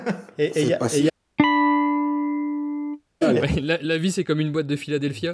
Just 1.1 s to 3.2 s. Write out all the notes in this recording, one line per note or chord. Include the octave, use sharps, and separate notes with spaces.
D4 B5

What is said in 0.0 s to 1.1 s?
Et et y a- et y.